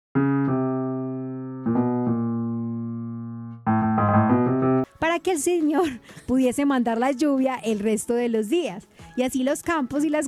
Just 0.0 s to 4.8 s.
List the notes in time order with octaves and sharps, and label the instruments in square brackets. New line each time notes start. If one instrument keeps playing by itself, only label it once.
[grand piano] C#3
C3
A#2
B2
A#2
A2
A2
G#2
G#2
A2
B2
C3
C3